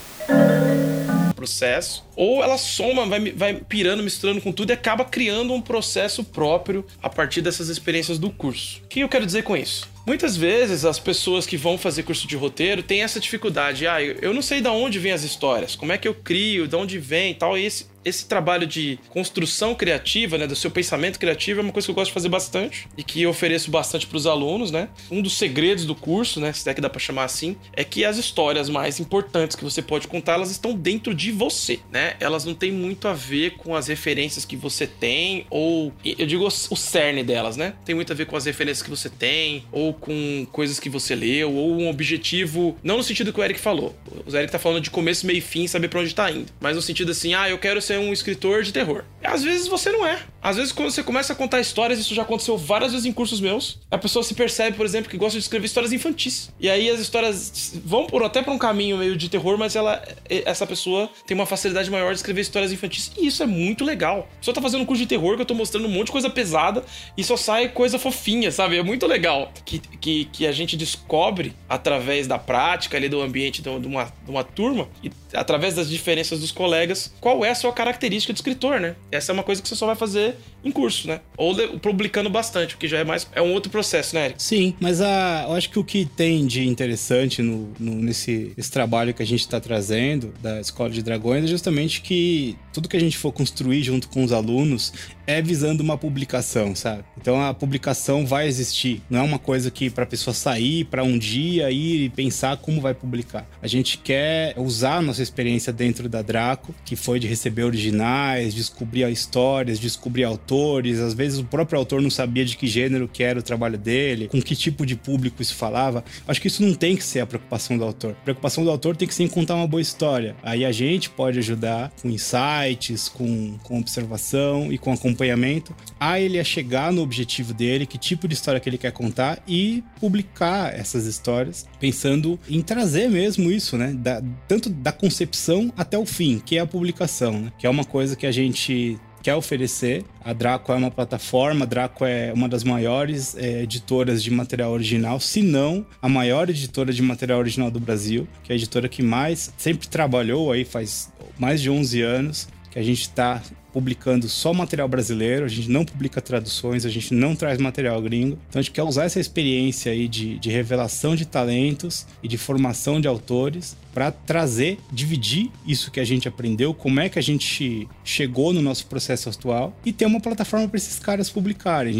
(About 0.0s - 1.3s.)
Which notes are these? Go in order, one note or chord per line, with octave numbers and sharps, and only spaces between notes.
D#5
D#3 G3 A#3 C#4 C5 D5
B4 C#5
A#4 C5
C#5 D#5
F3 G#3 C4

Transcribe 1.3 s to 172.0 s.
processo, ou ela soma, vai, vai pirando, misturando com tudo e acaba criando um processo próprio a partir dessas experiências do curso. O que eu quero dizer com isso? Muitas vezes as pessoas que vão fazer curso de roteiro têm essa dificuldade. Ah, eu não sei de onde vêm as histórias, como é que eu crio, de onde vem e tal. E esse, esse trabalho de construção criativa, né, do seu pensamento criativo é uma coisa que eu gosto de fazer bastante e que eu ofereço bastante para os alunos, né? Um dos segredos do curso, né, se é que dá para chamar assim, é que as histórias mais importantes que você pode contar, elas estão dentro de você, né? Elas não têm muito a ver com as referências que você tem ou eu digo o cerne delas, né? Tem muito a ver com as referências que você tem ou com coisas que você leu ou um objetivo, não no sentido que o Eric falou. O Eric tá falando de começo, meio e fim, saber para onde tá indo, mas no sentido assim, ah, eu quero ser ser um escritor de terror. Às vezes você não é. Às vezes, quando você começa a contar histórias, isso já aconteceu várias vezes em cursos meus. A pessoa se percebe, por exemplo, que gosta de escrever histórias infantis. E aí as histórias vão por até para um caminho meio de terror, mas ela, essa pessoa tem uma facilidade maior de escrever histórias infantis. E isso é muito legal. Pessoa tá fazendo um curso de terror que eu tô mostrando um monte de coisa pesada e só sai coisa fofinha, sabe? É muito legal. Que, que, que a gente descobre através da prática ali do ambiente de uma, de uma turma e através das diferenças dos colegas qual é a sua característica de escritor, né? Essa é uma coisa que você só vai fazer em curso, né? Ou publicando bastante, o que já é mais. É um outro processo, né, Eric? Sim, mas a, eu acho que o que tem de interessante no, no nesse esse trabalho que a gente está trazendo da Escola de Dragões é justamente que tudo que a gente for construir junto com os alunos é visando uma publicação, sabe? Então a publicação vai existir. Não é uma coisa que para a pessoa sair para um dia ir e pensar como vai publicar. A gente quer usar a nossa experiência dentro da Draco, que foi de receber originais, descobrir histórias, descobrir autores. Às vezes o próprio autor não sabia de que gênero que era o trabalho dele, com que tipo de público isso falava. Acho que isso não tem que ser a preocupação do autor. A preocupação do autor tem que ser em contar uma boa história. Aí a gente pode ajudar com insights, com, com observação e com acompanhamento a ele a chegar no objetivo dele, que tipo de história que ele quer contar e publicar essas histórias, pensando em trazer mesmo isso, né? Da, tanto da concepção até o fim, que é a publicação, né? Que é uma coisa que a gente quer oferecer. A Draco é uma plataforma, a Draco é uma das maiores é, editoras de material original, se não a maior editora de material original do Brasil, que é a editora que mais sempre trabalhou aí faz mais de 11 anos que a gente está publicando só material brasileiro, a gente não publica traduções, a gente não traz material gringo. Então a gente quer usar essa experiência aí de, de revelação de talentos e de formação de autores para trazer, dividir isso que a gente aprendeu, como é que a gente chegou no nosso processo atual e ter uma plataforma para esses caras publicarem.